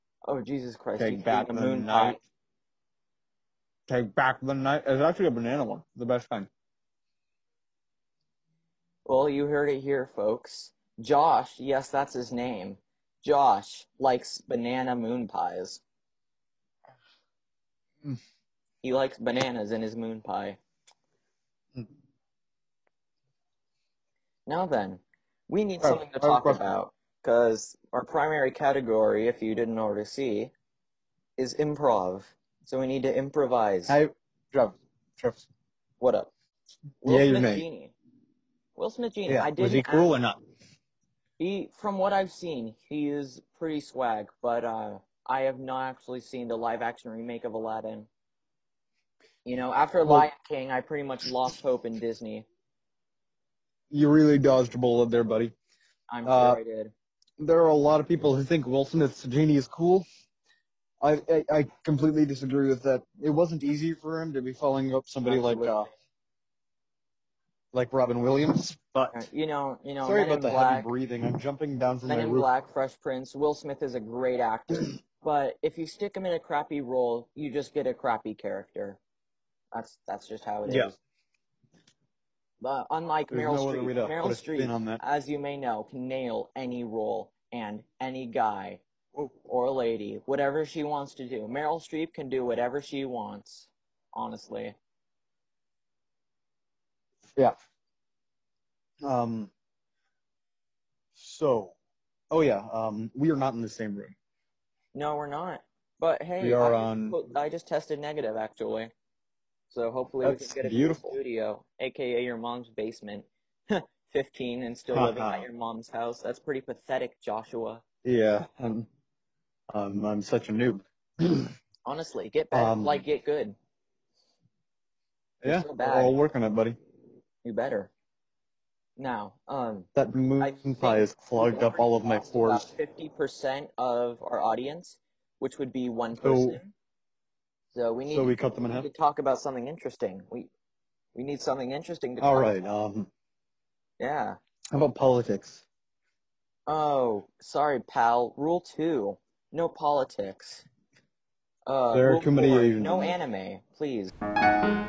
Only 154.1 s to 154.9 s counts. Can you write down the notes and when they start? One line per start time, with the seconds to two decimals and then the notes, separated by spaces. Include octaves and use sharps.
154.21 G#2
154.36 G#5
154.41 G#2 F#5
154.63 G#3